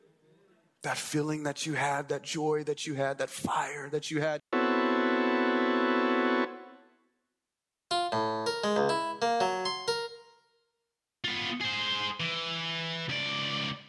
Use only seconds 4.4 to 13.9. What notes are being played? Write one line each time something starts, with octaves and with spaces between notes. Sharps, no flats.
B3 C4 E4 F#4 A4 C#5
F4
A2
A#4
G#3
C#2
E4
A#3
F#3
C6
A#4
B3 F4
G#4 C5
E3
C#2 D5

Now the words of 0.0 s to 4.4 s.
That feeling that you had, that joy that you had, that fire that you had